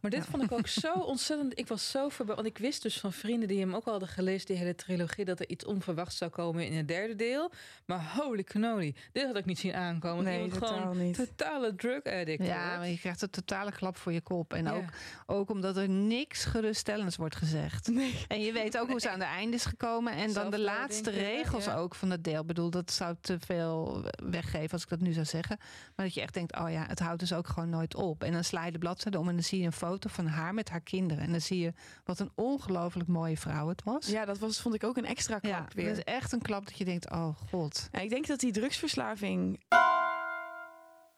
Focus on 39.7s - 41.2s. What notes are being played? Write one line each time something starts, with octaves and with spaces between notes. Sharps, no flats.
E4 F5 F#5 C6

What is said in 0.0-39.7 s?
Maar dit vond ik ook zo ontzettend. Ik was zo verbaasd. Want ik wist dus van vrienden die hem ook al hadden gelezen, die hele trilogie, dat er iets onverwachts zou komen in het derde deel. Maar holy cannoli, dit had ik niet zien aankomen. Nee, Iemand totaal gewoon niet. totale drug addict. Ja, maar je krijgt een totale klap voor je kop. En Ja. ook, ook omdat er niks geruststellends wordt gezegd. En je weet ook hoe ze aan de einde is gekomen. En dan de laatste ja, regels ja. ook van het deel. Ik bedoel, dat zou te veel weggeven als ik dat nu zou zeggen. Maar dat je echt denkt, oh ja, het houdt dus ook gewoon nooit op. En dan sla je de bladzijde om en dan zie je een foto van haar met haar kinderen. En dan zie je wat een ongelooflijk mooie vrouw het was. Ja, dat was, vond ik ook een extra klap Ja, dat weer. is echt een klap dat je denkt, oh god. Ja, ik denk dat die drugsverslaving...